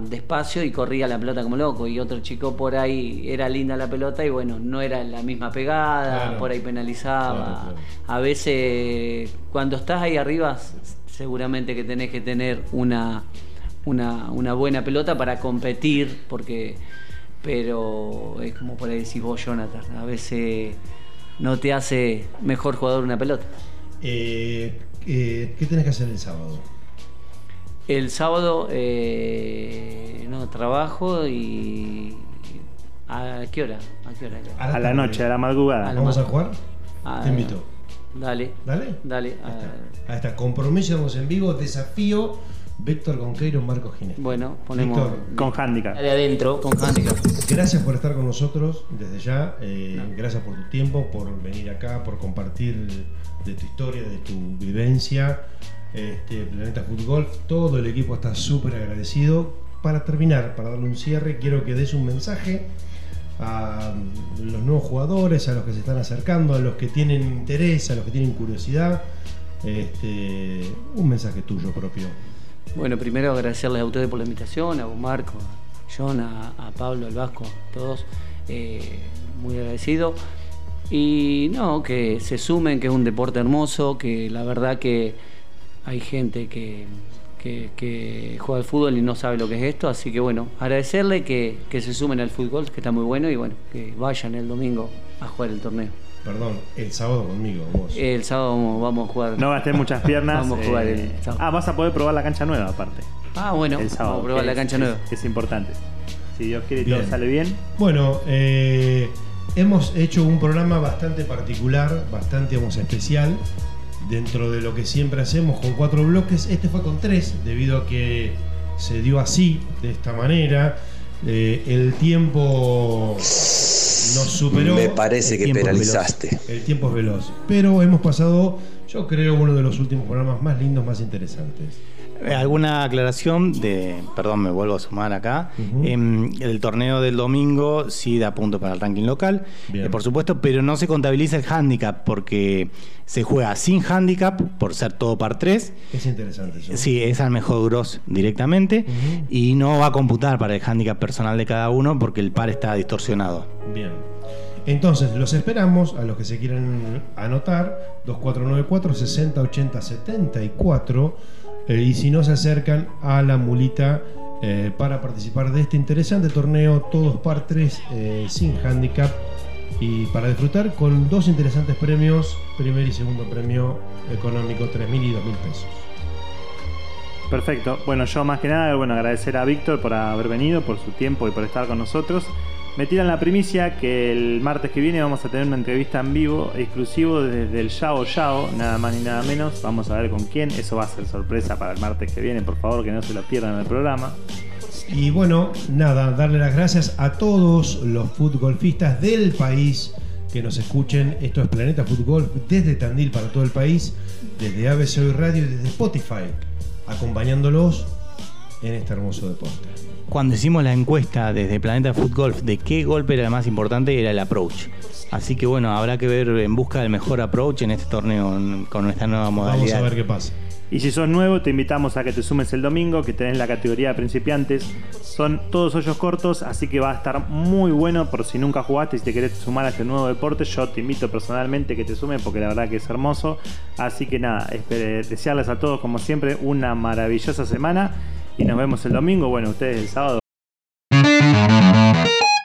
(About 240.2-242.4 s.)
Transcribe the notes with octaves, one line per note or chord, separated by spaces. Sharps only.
C#3
D4
D3
G#2
A2
F#2
A2
E2
A#4
G#5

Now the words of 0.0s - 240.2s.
despacio y corría la pelota como loco, y otro chico por ahí era linda la pelota y bueno, no era la misma pegada, Claro. por ahí penalizaba. Claro, claro. A veces cuando estás ahí arriba, seguramente que tenés que tener una, una, una buena pelota para competir, porque pero es como por ahí decís vos, Jonathan, a veces no te hace mejor jugador una pelota. Eh, eh, ¿Qué tenés que hacer el sábado? El sábado eh, no trabajo y ¿a qué hora? ¿A qué hora? A la A la noche, a la madrugada. ¿Vamos a jugar? Ah, Te invito. Dale. ¿Dale? Dale. Ahí está, compromiso, estamos en vivo, desafío, Víctor Conqueiro, Marco Ginés. Bueno, ponemos Víctor, Con handicap. de adentro con handicap. Gracias por estar con nosotros desde ya. eh, Gracias por tu tiempo, por venir acá, por compartir de tu historia, de tu vivencia. Este, Planeta Fútbol, todo el equipo está súper agradecido. Para terminar, para darle un cierre, quiero que des un mensaje a los nuevos jugadores, a los que se están acercando, a los que tienen interés, a los que tienen curiosidad. Este, un mensaje tuyo propio. Bueno, primero agradecerles a ustedes por la invitación, a vos Marco, a John, a, Pablo, al Vasco, todos, eh, muy agradecido. Y no, que se sumen, que es un deporte hermoso, que la verdad que hay gente que, que, que juega al fútbol y no sabe lo que es esto, así que bueno, agradecerle que, que se sumen al fútbol, que está muy bueno, y bueno, que vayan el domingo a jugar el torneo. Perdón, el sábado conmigo, vos. El sábado vamos, vamos a jugar. No gasté muchas piernas. Vamos a jugar eh, el sábado. Ah, vas a poder probar la cancha nueva aparte. Ah, bueno, el sábado. vamos a probar la es- cancha es- nueva. Es importante. Si Dios quiere y Bien. todo sale bien. Bueno, eh, hemos hecho un programa bastante particular, bastante vamos, especial, dentro de lo que siempre hacemos con cuatro bloques. Este fue con tres, debido a que se dio así, de esta manera. Eh, el tiempo nos superó. Me parece que penalizaste. El tiempo es veloz. Pero hemos pasado, yo creo, uno de los últimos programas más lindos, más interesantes. Eh, ¿Alguna aclaración de, perdón, me vuelvo a sumar acá? Em, el torneo del domingo sí da punto para el ranking local, eh, por supuesto, pero no se contabiliza el handicap porque se juega sin handicap por ser todo par 3. Es interesante eso. Sí, es al mejor gross directamente y no va a computar para el handicap personal de cada uno porque el par está distorsionado. Bien. Entonces, los esperamos a los que se quieran anotar, 2494 60 80 74 eh, y si no se acercan a la mulita eh, para participar de este interesante torneo, todos par 3 eh, sin handicap y para disfrutar con dos interesantes premios, primer y segundo premio económico, 3.000 y 2.000 pesos. Perfecto. Bueno, yo más que nada, bueno, agradecer a Víctor por haber venido, por su tiempo y por estar con nosotros. Me tiran la primicia que el martes que viene vamos a tener una entrevista en vivo, exclusivo desde el Yao Yao, nada más ni nada menos. Vamos a ver con quién. Eso va a ser sorpresa para el martes que viene, por favor, que no se lo pierdan en el programa. Y bueno, nada, darle las gracias a todos los futbolfistas del país que nos escuchen. Esto es Planeta Fútbol desde Tandil para todo el país, desde ABC Radio y desde Spotify, acompañándolos en este hermoso deporte. Cuando hicimos la encuesta desde Planeta Foot Golf de qué golpe era el más importante, era el approach. Así que bueno, habrá que ver en busca del mejor approach en este torneo con esta nueva modalidad. Vamos a ver qué pasa. Y si sos nuevo, te invitamos a que te sumes el domingo, que tenés la categoría de principiantes. Son todos hoyos cortos, así que va a estar muy bueno por si nunca jugaste y si te querés sumar a este nuevo deporte. Yo te invito personalmente que te sumes porque la verdad que es hermoso. Así que nada, desearles a todos, como siempre, una maravillosa semana. Y nos vemos el domingo. Bueno, ustedes el sábado,